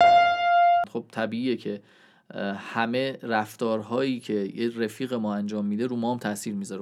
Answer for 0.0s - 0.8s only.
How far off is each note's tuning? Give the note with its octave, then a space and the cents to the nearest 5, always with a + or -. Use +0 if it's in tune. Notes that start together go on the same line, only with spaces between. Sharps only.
F5 -5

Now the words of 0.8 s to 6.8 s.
خب طبیعیه که همه رفتارهایی که یه رفیق ما انجام میده رو ما هم تاثیر می‌ذاره.